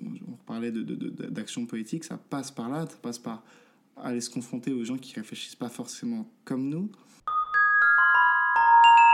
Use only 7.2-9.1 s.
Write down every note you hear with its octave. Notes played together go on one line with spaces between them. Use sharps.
D#6
G#6
F6
C6
B5
A#5
F7
E7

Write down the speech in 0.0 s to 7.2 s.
on, parlait d'action de, politique, ça passe par là, ça passe par aller se confronter aux gens qui réfléchissent pas forcément comme nous,